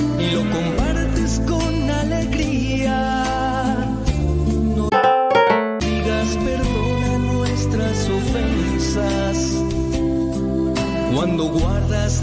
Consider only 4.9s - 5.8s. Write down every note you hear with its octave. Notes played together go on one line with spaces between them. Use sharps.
B3 C4 A4
C4
A#4 C#5
A3 F#5